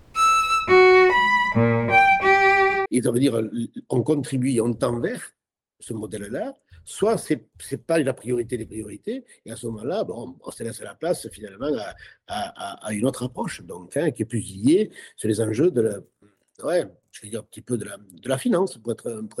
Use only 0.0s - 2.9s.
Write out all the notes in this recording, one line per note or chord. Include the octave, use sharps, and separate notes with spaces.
E6
F#4
B5
A#2
G5
G4